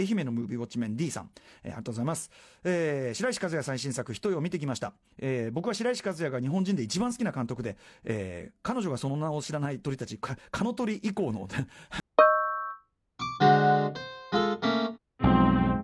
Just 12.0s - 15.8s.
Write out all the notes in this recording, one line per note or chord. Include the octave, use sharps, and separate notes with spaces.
D#5 C#6 E6 G6
C#6 D6
D3 G#3 F#4 C5
C5
G#3 F4 A4
A3 A#3 C#4
B1 F2 G#2 C4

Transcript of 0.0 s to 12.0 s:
愛媛のムービーウォッチメン D さん、えー、ありがとうございます、えー、白石和也最新作「人よ」を見てきました、えー、僕は白石和也が日本人で一番好きな監督で、えー、彼女がその名を知らない鳥たちか蚊の鳥以降の